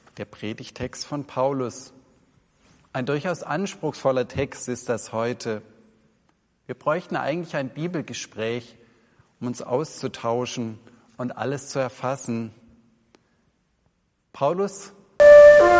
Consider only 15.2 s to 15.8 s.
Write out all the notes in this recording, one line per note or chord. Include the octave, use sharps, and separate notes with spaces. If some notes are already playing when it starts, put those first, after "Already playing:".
Already playing: D5
F4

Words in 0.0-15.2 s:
der Predigtext von Paulus. Ein durchaus anspruchsvoller Text ist das heute. Wir bräuchten eigentlich ein Bibelgespräch, um uns auszutauschen und alles zu erfassen. Paulus